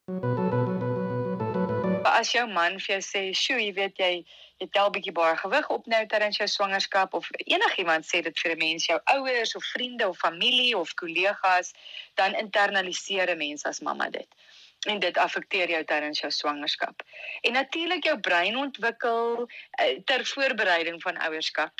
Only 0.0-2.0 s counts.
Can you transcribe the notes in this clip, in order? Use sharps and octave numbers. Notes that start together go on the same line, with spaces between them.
F#3
B2 B4
F#3 A4
B2 B4
F#3
B2 B4
F#3
B2
F#3
A2 A4
F#3 B4
A2 B4
F#3 D5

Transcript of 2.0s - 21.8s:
as jou man vir jou sê, "Sjoe, jy weet jy jy tel bietjie baie gewig op nou tydens jou swangerskap of enigiemand sê dit vir 'n mens, jou ouers of vriende of familie of kollegas, dan internaliseer 'n mens as mamma dit en dit affekteer jou tydens jou swangerskap. En natuurlik jou brein ontwikkel uh, ter voorbereiding van ouerskap.